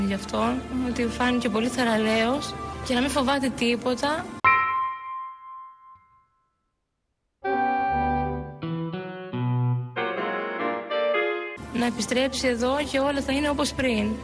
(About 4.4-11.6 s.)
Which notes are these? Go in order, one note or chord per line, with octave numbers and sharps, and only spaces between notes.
C6 E6 A#6 D7
B3 C#4 G4
D2 B3
E3
F#3
B2
F#3 A#3 F4 G4 C5 F#5
F#3 G#3 A#3 C4 E4 F4
G2 A#2 A#3 D4 E4 D5
A#3 G4 A4 D5
F4 G#4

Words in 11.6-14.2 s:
να επιστρέψει εδώ και όλα θα είναι όπως πριν.